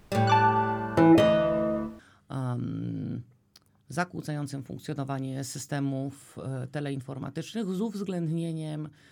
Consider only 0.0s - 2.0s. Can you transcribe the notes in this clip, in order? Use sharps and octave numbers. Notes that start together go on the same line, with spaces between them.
A2 G3
A5 D6 F#6
E3
D2 E3 D#5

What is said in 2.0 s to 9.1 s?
em, zakłócającym funkcjonowanie systemów e, teleinformatycznych z uwzględnieniem